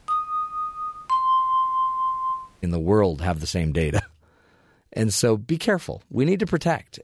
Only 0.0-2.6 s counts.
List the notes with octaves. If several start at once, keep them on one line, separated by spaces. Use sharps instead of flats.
D#6
C6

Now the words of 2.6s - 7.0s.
in the world have the same data. And so be careful. We need to protect.